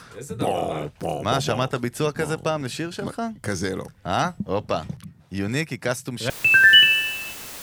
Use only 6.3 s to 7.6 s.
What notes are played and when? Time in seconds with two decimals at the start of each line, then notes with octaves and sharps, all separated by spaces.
6.44 E7
6.54 G6
6.64 A6
6.73 F#7
6.83 E7